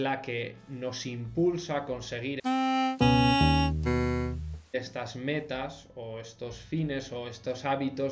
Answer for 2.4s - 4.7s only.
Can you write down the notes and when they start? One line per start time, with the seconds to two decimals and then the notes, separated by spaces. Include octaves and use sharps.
2.45 C4
3.01 C#2 B2 B3 C#4
3.41 D#2
3.86 B2